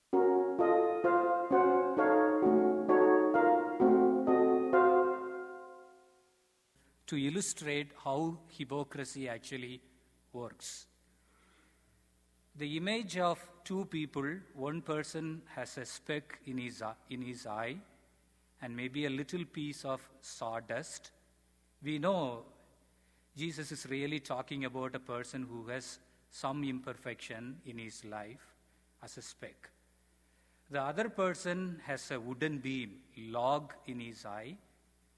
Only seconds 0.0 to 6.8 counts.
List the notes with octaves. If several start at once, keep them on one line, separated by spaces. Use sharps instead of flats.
C#4 F#4 A#4
F4 A4 D#5
F4 C5 F5
C#4 F#4 C5 F#5
D#4 A4 C#5 F5
A3 C#4 F#4
D#4 F#4 A4 C#5
F4 A#4 F5
A3 C4 F#4
C4 F#4 A4 D#5
F#4 C5 F5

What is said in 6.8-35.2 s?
to illustrate how hypocrisy actually works. The image of two people, one person has a speck in his, in his eye and maybe a little piece of sawdust. We know Jesus is really talking about a person who has some imperfection in his life as a speck. The other person has a wooden beam, log in his eye,